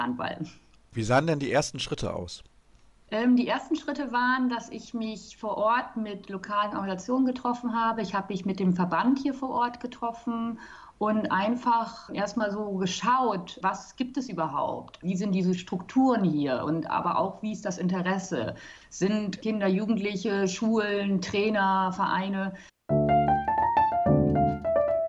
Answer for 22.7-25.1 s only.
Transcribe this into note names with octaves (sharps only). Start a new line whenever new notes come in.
D2 D3 A3 E5
F5
G5
A5
A5
A#5
A5
F5
E1 D2 D3 A3 C4 D5
F5
E5
D5
E5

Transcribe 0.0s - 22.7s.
Handball. Wie sahen denn die ersten Schritte aus? Ähm, die ersten Schritte waren, dass ich mich vor Ort mit lokalen Organisationen getroffen habe. Ich habe mich mit dem Verband hier vor Ort getroffen und einfach erstmal so geschaut, was gibt es überhaupt? Wie sind diese Strukturen hier? Und aber auch, wie ist das Interesse? Sind Kinder, Jugendliche, Schulen, Trainer, Vereine,